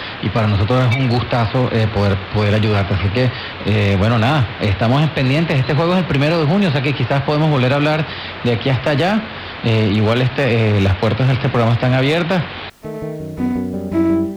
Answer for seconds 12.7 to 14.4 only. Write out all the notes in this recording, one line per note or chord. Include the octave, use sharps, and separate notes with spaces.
D#3 A3
D#3
F#2
F#2 B3
F#2
G3
F#2 E4
G3